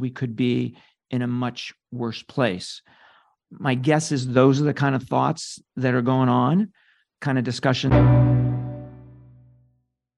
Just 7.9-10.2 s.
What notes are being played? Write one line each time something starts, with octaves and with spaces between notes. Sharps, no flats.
C2 B2 B3 D4 D5